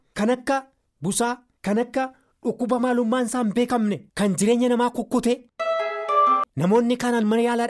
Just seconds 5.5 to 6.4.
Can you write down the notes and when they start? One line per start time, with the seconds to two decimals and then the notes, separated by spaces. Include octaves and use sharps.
5.60 E5
5.79 G#4
6.09 D5
6.26 C4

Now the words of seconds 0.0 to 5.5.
kan akka busaa kan akka dhukkuba maalummaan isaa hin beekamne kan jireenya namaa kukkute